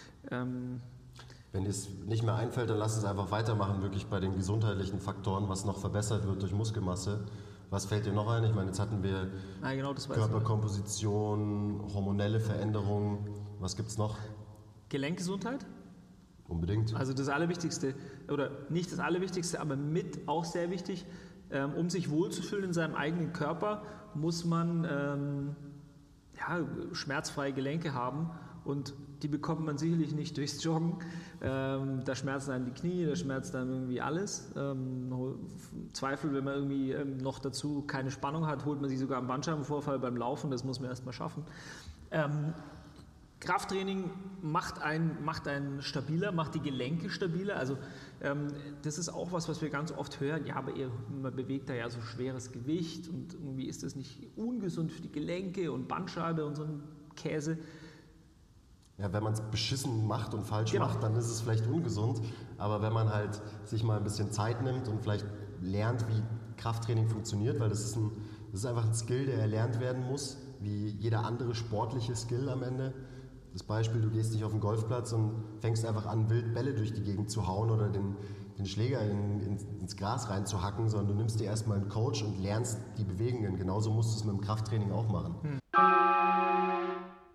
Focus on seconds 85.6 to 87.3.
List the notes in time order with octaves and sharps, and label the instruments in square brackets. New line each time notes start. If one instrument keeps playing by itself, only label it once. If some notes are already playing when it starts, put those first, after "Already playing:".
[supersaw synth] F#3 F4 [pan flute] G#5 [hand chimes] D6 E6 G6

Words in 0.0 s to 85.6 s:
Ähm, Wenn dir es nicht mehr einfällt, dann lass es einfach weitermachen, wirklich bei den gesundheitlichen Faktoren, was noch verbessert wird durch Muskelmasse. Was fällt dir noch ein? Ich meine, jetzt hatten wir na, genau. Körperkomposition, hormonelle Veränderungen. Was gibt es noch? Gelenkgesundheit? Unbedingt. Also das Allerwichtigste, oder nicht das Allerwichtigste, aber mit auch sehr wichtig, ähm, um sich wohlzufühlen in seinem eigenen Körper, muss man ähm, ja, schmerzfreie Gelenke haben. Und die bekommt man sicherlich nicht durchs Joggen. Ähm, da schmerzen einem die Knie, da schmerzt einem irgendwie alles. Ähm, Zweifel, wenn man irgendwie ähm, noch dazu keine Spannung hat, holt man sich sogar einen Bandscheibenvorfall beim Laufen. Das muss man erstmal schaffen. Krafttraining macht einen, macht einen stabiler, macht die Gelenke stabiler. Also ähm, das ist auch was, was wir ganz oft hören. Ja, aber ihr, man bewegt da ja so schweres Gewicht und irgendwie ist das nicht ungesund für die Gelenke und Bandscheibe und so ein Käse. Ja, wenn man es beschissen macht und falsch Genau. macht, dann ist es vielleicht ungesund. Aber wenn man halt sich mal ein bisschen Zeit nimmt und vielleicht lernt, wie Krafttraining funktioniert, weil das ist, ein, das ist einfach ein Skill, der erlernt werden muss, wie jeder andere sportliche Skill am Ende. Das Beispiel, du gehst nicht auf den Golfplatz und fängst einfach an, wild Bälle durch die Gegend zu hauen oder den, den Schläger in, in, ins Gras reinzuhacken, sondern du nimmst dir erstmal einen Coach und lernst die Bewegungen. Genauso musst du es mit dem Krafttraining auch machen.